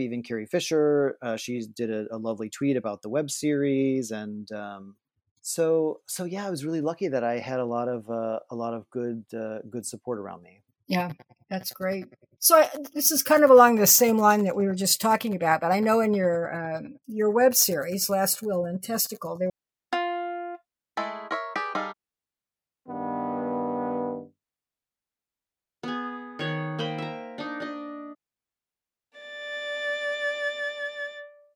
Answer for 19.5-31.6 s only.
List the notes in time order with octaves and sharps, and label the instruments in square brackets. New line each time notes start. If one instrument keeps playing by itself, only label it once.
[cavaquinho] F4
[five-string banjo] G#3 A3 E4 G#4 A4
A#4 C#5 E5
G4 G#4 B4 D5
G3 D#4 G#4 A4 F5
[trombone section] G2 D#3 B3
[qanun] B3 G#4
D#3 C#5 F#5
A#3 C5 G5 B5
E5 A#5
D4 D#4
D4 D#5
[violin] D5 A6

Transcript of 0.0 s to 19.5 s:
Even Carrie Fisher, uh, she did a, a, lovely tweet about the web series, and um, so so yeah, I was really lucky that I had a lot of uh, a lot of good uh, good support around me. Yeah, that's great. So I, this is kind of along the same line that we were just talking about, but I know in your um, your web series, Last Will and Testicle, there